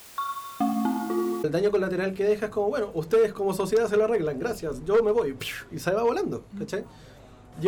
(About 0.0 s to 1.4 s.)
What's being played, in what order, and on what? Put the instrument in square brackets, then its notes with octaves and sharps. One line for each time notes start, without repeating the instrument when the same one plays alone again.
[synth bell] C#6
A3
C4
F4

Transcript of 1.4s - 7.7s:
el daño colateral que deja es como, bueno, ustedes como sociedad se lo arreglan, gracias, yo me voy, y se va volando, ¿cachai? Y